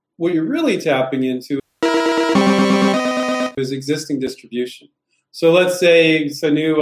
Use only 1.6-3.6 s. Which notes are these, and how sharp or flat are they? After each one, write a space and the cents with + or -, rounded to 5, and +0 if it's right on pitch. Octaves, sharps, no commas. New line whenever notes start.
E4 -5 A#4 +20
G3 +5 C4 +0 C#6 +0
B3 +45 D#5 +0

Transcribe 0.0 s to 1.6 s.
what you're really tapping into